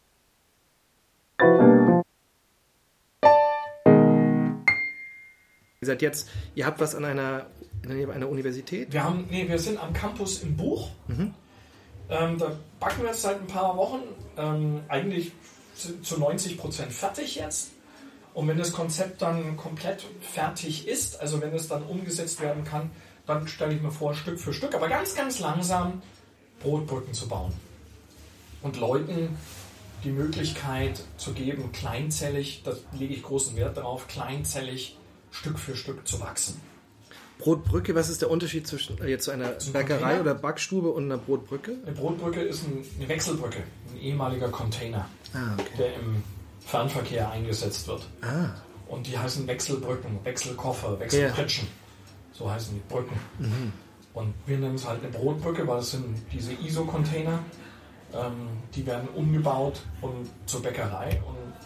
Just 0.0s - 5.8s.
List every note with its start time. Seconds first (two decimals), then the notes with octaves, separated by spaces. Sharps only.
1.40 F3 E4 F#4 B4 C5 A6
1.58 B2 G3 A#3 B3 D4
1.88 F3
3.23 D5 A5
3.86 B2 D#3 G#3
4.68 C7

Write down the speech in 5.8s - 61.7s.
Ihr seid jetzt, ihr habt was an einer, in einer Universität? Wir haben, nee, wir sind am Campus im Buch. Ähm, da backen wir jetzt seit ein paar Wochen. Ähm, eigentlich zu 90 Prozent fertig jetzt. Und wenn das Konzept dann komplett fertig ist, also wenn es dann umgesetzt werden kann, dann stelle ich mir vor, Stück für Stück, aber ganz, ganz langsam Brotbrücken zu bauen. Und Leuten die Möglichkeit zu geben, kleinzellig, da lege ich großen Wert darauf, kleinzellig Stück für Stück zu wachsen. Brotbrücke, was ist der Unterschied zwischen äh, jetzt zu einer Zum Bäckerei Container? oder Backstube und einer Brotbrücke? Eine Brotbrücke ist ein, eine Wechselbrücke, ein ehemaliger Container, Ah, okay. der im Fernverkehr eingesetzt wird. Ah, Und die heißen Wechselbrücken, Wechselkoffer, Wechselpritschen. So heißen die Brücken. Und wir nennen es halt eine Brotbrücke, weil es sind diese ISO-Container. Ähm, die werden umgebaut und zur Bäckerei und